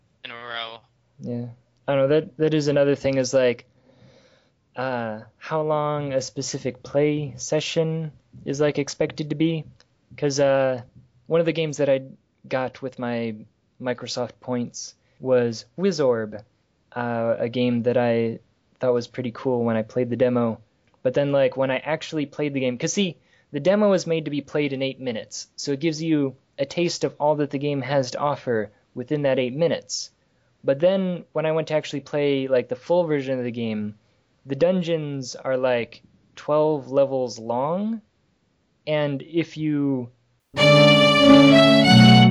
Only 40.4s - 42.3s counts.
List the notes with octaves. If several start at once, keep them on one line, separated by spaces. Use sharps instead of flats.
D3 G#3 C#4 D5
D3 A3 C#4
E5
B2 F#3 A3 F#5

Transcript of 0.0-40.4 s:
in a row. Yeah, I don't know. That that is another thing. Is like, uh, how long a specific play session is like expected to be? Because uh, one of the games that I got with my Microsoft points was Wizorb, uh, a game that I thought was pretty cool when I played the demo. But then, like when I actually played the game, because see, the demo is made to be played in eight minutes, so it gives you a taste of all that the game has to offer within that eight minutes. But then when I went to actually play like the full version of the game, the dungeons are like 12 levels long, and if you